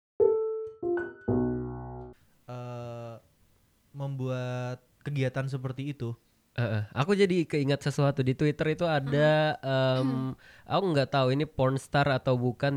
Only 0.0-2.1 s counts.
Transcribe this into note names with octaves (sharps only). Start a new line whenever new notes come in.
A4
F4
F#6
B1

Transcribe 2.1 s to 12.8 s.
eh membuat kegiatan seperti itu. Heeh. aku jadi keingat sesuatu di Twitter itu ada em, aku nggak tahu ini porn star atau bukan